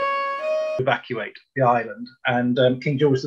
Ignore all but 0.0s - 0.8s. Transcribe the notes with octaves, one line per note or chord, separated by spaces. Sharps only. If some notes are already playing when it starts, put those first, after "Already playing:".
Already playing: C#5
D#5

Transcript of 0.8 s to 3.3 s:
evacuate the island, and um, King George